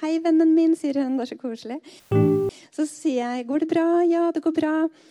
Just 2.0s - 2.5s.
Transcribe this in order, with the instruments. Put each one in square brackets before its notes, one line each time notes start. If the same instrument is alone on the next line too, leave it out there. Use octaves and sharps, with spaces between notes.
[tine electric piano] A2 E3 A3 D4 G4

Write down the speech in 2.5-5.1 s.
Så sier jeg 'Går det bra?' 'Ja, det går bra'.